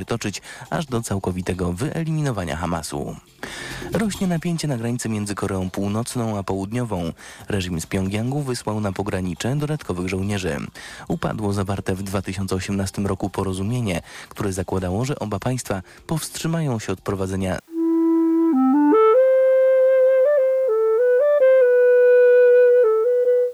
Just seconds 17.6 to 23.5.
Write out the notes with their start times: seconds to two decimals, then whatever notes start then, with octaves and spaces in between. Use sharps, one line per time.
17.70 E4
18.53 C4
18.74 D4
18.93 A4
19.14 C5
20.25 D5
20.38 C5
20.68 A4
20.99 B4
21.20 D5
21.40 C5
21.61 B4
22.84 A4
23.05 B4
23.25 B4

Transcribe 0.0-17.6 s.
toczyć aż do całkowitego wyeliminowania Hamasu. Rośnie napięcie na granicy między Koreą Północną a Południową. Reżim z Pjongjangu wysłał na pogranicze dodatkowych żołnierzy. Upadło zawarte w 2018 roku porozumienie, które zakładało, że oba państwa powstrzymają się od prowadzenia